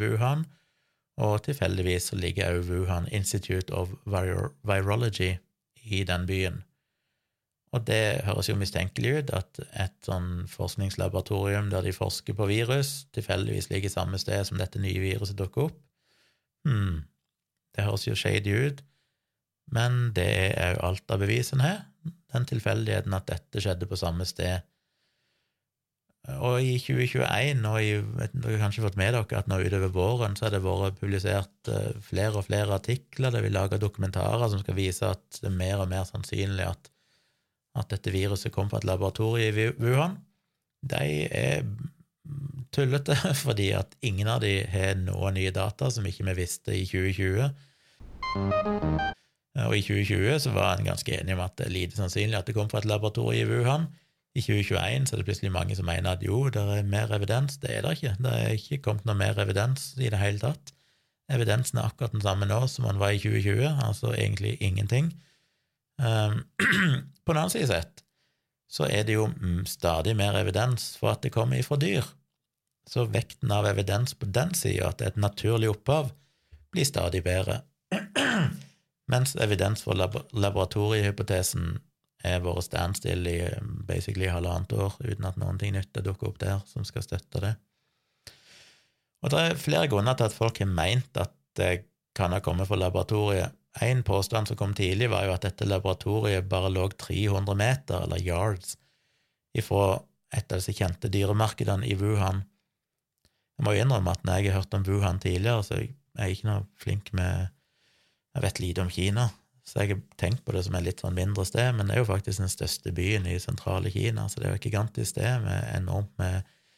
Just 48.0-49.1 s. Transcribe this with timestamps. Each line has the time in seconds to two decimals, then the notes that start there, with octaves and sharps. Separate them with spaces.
48.23 C6
48.35 G2
48.51 D#5
48.65 G#3
48.82 D#2
48.99 G5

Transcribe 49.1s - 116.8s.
Og i 2020 så var en ganske enig om at det er lite sannsynlig at det kom fra et laboratorium i Wuhan. I 2021 så er det plutselig mange som mener at jo, det er mer evidens. Det er det ikke. Det er ikke kommet noe mer evidens i det hele tatt. Evidensen er akkurat den samme nå som den var i 2020, altså egentlig ingenting. Um, på den annen side sett så er det jo stadig mer evidens for at det kommer ifra dyr. Så vekten av evidens på den sida, at det er et naturlig opphav, blir stadig bedre. Mens evidens for laboratoriehypotesen har vært standstill i um, basically halvannet år uten at noen ting nytt dukker opp der som skal støtte det. Og det er flere grunner til at folk har meint at det kan ha kommet fra laboratoriet. En påstand som kom tidlig, var jo at dette laboratoriet bare lå 300 meter, eller yards, ifra et av disse kjente dyremarkedene i Wuhan. Jeg må jo innrømme at når jeg har hørt om Wuhan tidligere, så jeg er ikke noe flink med Jeg vet lite om Kina, så jeg har tenkt på det som et litt sånn mindre sted, men det er jo faktisk den største byen i sentrale Kina, så det er jo et gigantisk sted med enormt med